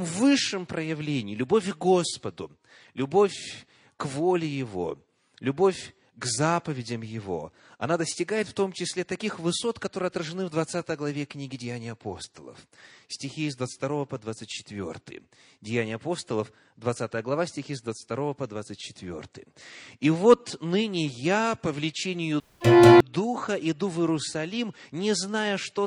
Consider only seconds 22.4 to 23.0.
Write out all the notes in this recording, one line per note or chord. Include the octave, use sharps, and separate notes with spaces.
B2 F4
B2